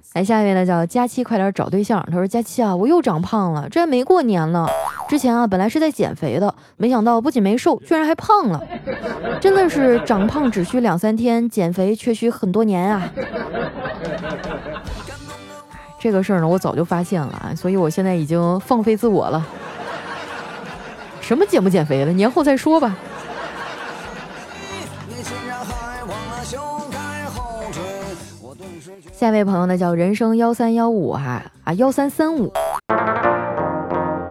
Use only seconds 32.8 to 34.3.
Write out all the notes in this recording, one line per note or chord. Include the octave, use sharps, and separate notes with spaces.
A2 F3 A3
A#3
A3
A#3
A#2 F3 D4
F2 D#3
F2 D#3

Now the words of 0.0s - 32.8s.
哎，下一位呢叫佳期，快点找对象。他说：“佳期啊，我又长胖了，这还没过年呢。之前啊，本来是在减肥的，没想到不仅没瘦，居然还胖了。真的是长胖只需两三天，减肥却需很多年啊。这个事儿呢，我早就发现了啊，所以我现在已经放飞自我了。什么减不减肥了，年后再说吧。”下一位朋友呢叫人生幺三幺五哈啊幺三三五，